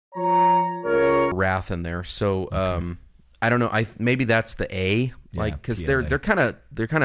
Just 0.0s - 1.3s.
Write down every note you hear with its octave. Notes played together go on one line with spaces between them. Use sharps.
F3 C#5 A#5
C#2 A#4 C#5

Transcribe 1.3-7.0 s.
wrath in there. So um, I don't know. I maybe that's the A, like because they're PLA. they're kind of they're kind